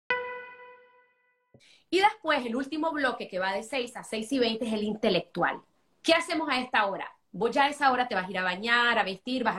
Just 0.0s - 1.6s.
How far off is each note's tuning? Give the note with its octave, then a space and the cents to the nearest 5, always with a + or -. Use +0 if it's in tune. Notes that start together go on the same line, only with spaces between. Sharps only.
B4 +5